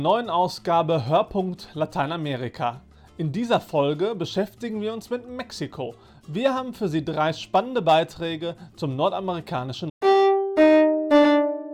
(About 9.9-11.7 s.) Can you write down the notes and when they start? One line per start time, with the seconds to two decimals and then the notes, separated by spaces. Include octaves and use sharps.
10.03 G4
10.58 D#4
11.11 D4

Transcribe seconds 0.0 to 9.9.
neuen Ausgabe Hörpunkt Lateinamerika. In dieser Folge beschäftigen wir uns mit Mexiko. Wir haben für Sie drei spannende Beiträge zum nordamerikanischen